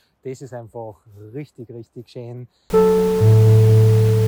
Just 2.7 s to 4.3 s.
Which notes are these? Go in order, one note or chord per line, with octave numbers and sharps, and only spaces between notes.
F#3 A4
F#3
A2
A2
A2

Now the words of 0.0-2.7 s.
das ist einfach richtig, richtig schön,